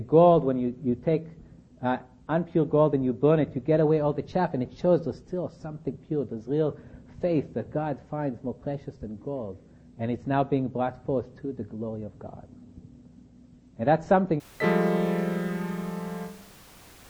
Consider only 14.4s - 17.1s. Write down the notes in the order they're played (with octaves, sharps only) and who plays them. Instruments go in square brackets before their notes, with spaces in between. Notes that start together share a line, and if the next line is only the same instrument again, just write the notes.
[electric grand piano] F3 G3 G#3 A4 D#5 B6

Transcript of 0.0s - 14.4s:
gold, when you, you take uh, unpure gold and you burn it, you get away all the chaff and it shows there's still something pure. There's real faith that God finds more precious than gold. And it's now being brought forth to the glory of God. And that's something